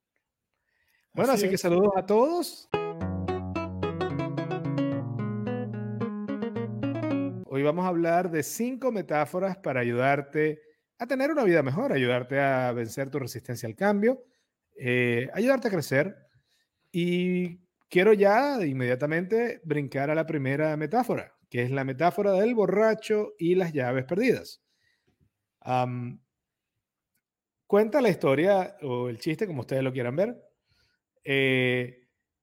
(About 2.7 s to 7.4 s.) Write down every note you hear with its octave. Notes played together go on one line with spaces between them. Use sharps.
E3 G#4
F#2
F#2 F#4
F#2 E4
E3 G#4
F#4
C#3
E4
E3 E4
F#4
C#3
C#4
A#2
G#3
A#2 B3
G#3
G#3 A#3
G#3 C#4
A#3
A#2 A#3
A#2 C#4
E4
D#4
F#3 C#4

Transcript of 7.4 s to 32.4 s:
Hoy vamos a hablar de cinco metáforas para ayudarte a tener una vida mejor, ayudarte a vencer tu resistencia al cambio, eh, ayudarte a crecer. Y quiero ya inmediatamente brincar a la primera metáfora, que es la metáfora del borracho y las llaves perdidas. Cuenta la historia o el chiste, como ustedes lo quieran ver, eh,